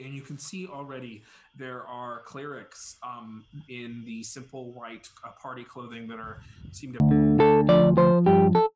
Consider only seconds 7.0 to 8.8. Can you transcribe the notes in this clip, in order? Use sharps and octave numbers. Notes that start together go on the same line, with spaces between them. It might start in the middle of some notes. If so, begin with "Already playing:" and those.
Already playing: D2
D3
D2 A4
F3 D5
F3 C5
G2 G4
A4